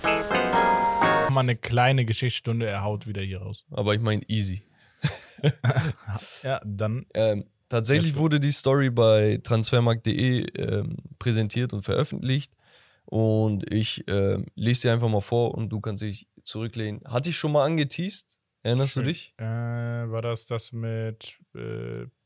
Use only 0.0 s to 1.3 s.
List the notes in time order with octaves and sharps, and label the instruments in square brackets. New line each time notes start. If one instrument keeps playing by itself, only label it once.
[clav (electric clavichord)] E3 G#4 A4 [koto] G#3
[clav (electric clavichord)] F#2 F3 B3 [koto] C5 F#5
[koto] G3 A#3 G#4 [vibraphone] A#5
[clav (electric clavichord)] G#1 F2 D#3 [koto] D#4 F#4 C#5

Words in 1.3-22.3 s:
mal eine kleine Geschichtsstunde, er haut wieder hier raus. aber ich meine easy. Ja, dann Ähm, tatsächlich wurde die Story bei transfermarkt.de ähm, präsentiert und veröffentlicht. Und ich ähm, lese dir einfach mal vor und du kannst dich zurücklehnen. Hatte ich schon mal angeteased? Erinnerst du dich? äh, war das das mit äh,